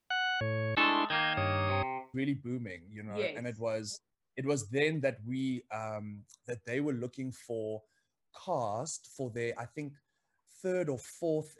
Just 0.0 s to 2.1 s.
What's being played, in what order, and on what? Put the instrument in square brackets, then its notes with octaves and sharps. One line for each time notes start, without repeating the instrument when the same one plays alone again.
[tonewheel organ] F#5 F#6
A2 C#5
[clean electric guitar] G#3 A3 A4 [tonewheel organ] D4 E4 C6
[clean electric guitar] D#3 A#3 [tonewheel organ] D#5 G6 G#6
[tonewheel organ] G2 C#5 D#6
[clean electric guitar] C3